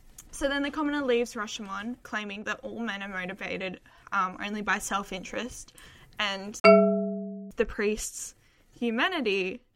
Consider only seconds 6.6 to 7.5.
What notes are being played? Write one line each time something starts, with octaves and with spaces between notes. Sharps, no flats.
G3 G#4 E5